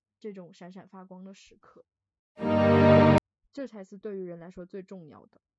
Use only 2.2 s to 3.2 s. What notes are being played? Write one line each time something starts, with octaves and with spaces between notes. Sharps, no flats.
G2 D3 G3 A#3 D#4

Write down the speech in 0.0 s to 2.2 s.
这种闪闪发光的时刻，